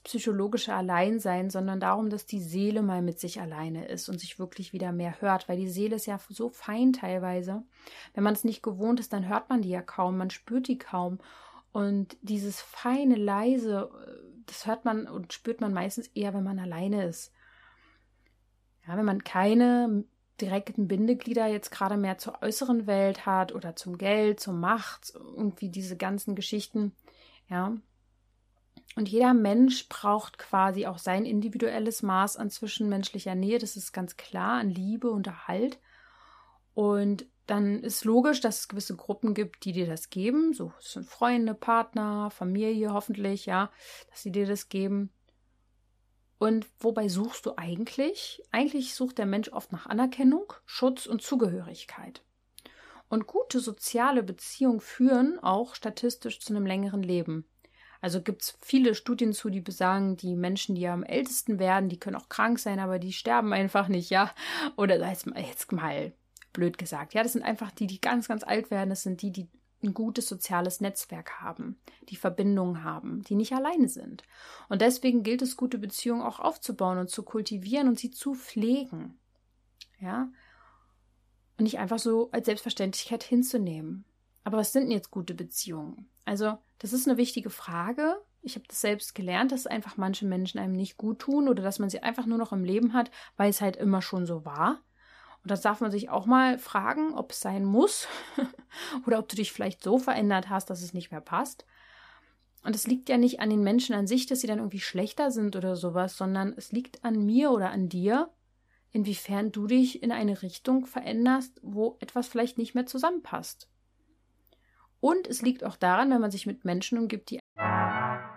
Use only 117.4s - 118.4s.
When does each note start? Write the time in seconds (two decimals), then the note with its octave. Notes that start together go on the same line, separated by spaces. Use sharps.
117.58 G#2 F#3 A3 E5
117.88 B2 A3 F#5